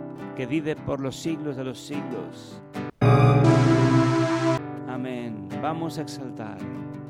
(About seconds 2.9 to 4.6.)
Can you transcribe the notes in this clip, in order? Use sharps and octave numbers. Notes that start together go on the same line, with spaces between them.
B1 D3 G#4 D6 D#6
C3 E4